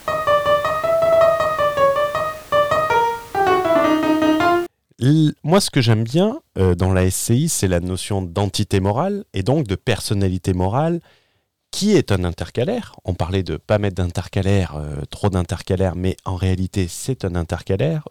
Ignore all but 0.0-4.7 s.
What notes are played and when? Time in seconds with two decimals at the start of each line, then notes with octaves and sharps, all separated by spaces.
0.08 D#5
0.27 D5
0.46 D5
0.65 D#5
0.84 E5
1.02 E5
1.12 E5
1.21 D#5
1.40 D#5
1.59 D5
1.77 C#5
1.96 D5
2.15 D#5
2.52 D5
2.71 D#5
2.90 A#4
3.35 G4
3.47 F#4
3.65 E4
3.75 D4
3.84 D#4
4.03 D#4
4.22 D#4
4.40 F4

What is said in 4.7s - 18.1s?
moi, ce que j'aime bien euh, dans la SCI, c'est la notion d'entité morale et donc de personnalité morale qui est un intercalaire. On parlait de pas mettre d'intercalaire, euh, trop d'intercalaire, mais en réalité c'est un intercalaire.